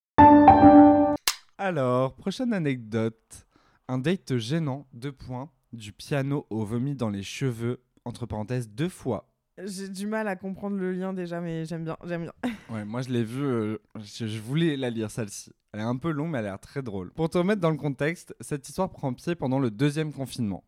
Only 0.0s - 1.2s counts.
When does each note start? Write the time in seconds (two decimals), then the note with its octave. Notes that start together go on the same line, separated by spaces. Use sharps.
0.18 D4 A5
0.48 G5
0.62 D4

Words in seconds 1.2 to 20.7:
Alors, prochaine anecdote. Un date gênant, deux points, du piano au vomi dans les cheveux, entre parenthèses, deux fois. J'ai du mal à comprendre le lien déjà, mais j'aime bien, j'aime bien. Ouais, moi je l'ai vu, euh, je, je voulais la lire celle-ci. Elle est un peu longue, mais elle a l'air très drôle. Pour te remettre dans le contexte, cette histoire prend pied pendant le deuxième confinement.